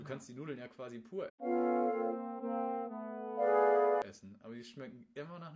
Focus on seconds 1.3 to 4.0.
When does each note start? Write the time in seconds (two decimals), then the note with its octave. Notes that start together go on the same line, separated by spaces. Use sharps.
1.41 B3 C#4 F4 A4 C#5 F5
1.91 A#3 C4
2.40 A#3 C4
2.89 A3 B3
3.37 G#4 B4 D5 F5